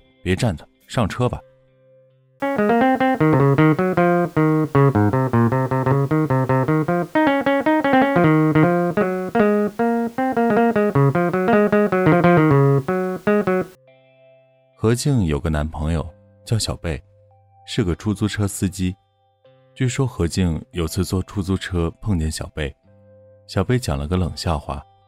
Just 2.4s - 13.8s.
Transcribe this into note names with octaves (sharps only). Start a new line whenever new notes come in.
C#4
G#3
A#3
C4
C4
D#3
C3
C#3
D#3
F#3
F3
D#3
C#3
G#2
C3
A#2
C3
C3
C3
C#3
D#3
C3
C3
D#3
F3
D#4
C#4
C#4
D#4
C#4
C4
C#4
F3
D#3
D#3
F3
G#3
F#3
A#3
G#3
A#3
C4
A#3
G#3
A#3
G#3
C#3
F3
F#3
A#3
G#3
G#3
F#3
D#3
F3
F3
D#3
C#3
F#3
G#3
F#3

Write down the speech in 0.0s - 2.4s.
别站着，上车吧。